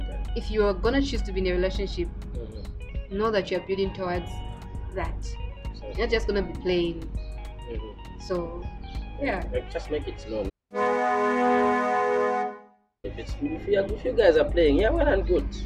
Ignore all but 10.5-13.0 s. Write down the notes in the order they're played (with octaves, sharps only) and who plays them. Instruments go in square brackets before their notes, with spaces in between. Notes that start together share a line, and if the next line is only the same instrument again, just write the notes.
[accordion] G#3 B3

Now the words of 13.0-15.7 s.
If it's if you, if you guys are playing, yeah, well and good.